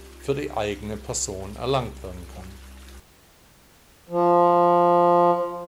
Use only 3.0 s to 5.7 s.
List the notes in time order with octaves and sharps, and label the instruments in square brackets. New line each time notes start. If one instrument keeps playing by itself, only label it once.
[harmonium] F3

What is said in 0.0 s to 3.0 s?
für die eigene Person erlangt werden kann.